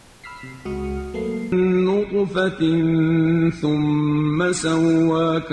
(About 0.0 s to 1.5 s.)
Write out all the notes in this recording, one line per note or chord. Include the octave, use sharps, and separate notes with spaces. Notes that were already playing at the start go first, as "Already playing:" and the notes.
B5 E6 F6 B6 C7
C3
C#2 G#3 F#4 D#6 F6 C#7
F#3 A3 A#3 A4 B4 C7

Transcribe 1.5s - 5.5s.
نطفة ثم سواك